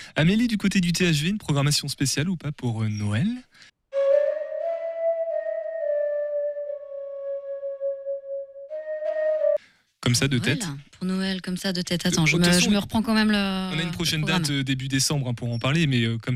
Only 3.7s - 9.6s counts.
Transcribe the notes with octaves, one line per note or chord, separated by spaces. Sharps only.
C#5
D5
D#5
E5
D#5
E5
D#5
D5
C#5
D#5
E5
D#5
D5